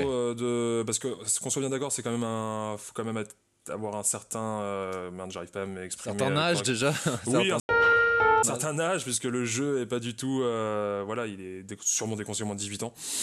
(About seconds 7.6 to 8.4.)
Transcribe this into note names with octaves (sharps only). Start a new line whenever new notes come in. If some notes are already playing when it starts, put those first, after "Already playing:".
A#4
A4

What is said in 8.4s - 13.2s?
certain âge, puisque le jeu est pas du tout. euh, voilà, il est sûrement déconseillé moins de 18 ans.